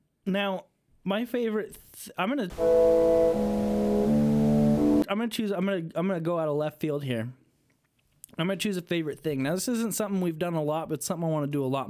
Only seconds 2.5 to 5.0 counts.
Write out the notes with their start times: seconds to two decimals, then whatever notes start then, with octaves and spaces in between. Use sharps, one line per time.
2.58 E3 A3 E4 B4
3.31 E2 C#3 E3 G#3
4.05 D2 D3 A3
4.77 B2 A3 D4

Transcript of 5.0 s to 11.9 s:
I'm gonna choose. I'm gonna I'm gonna go out of left field here. I'm gonna choose a favorite thing. Now this isn't something we've done a lot, but something I want to do a lot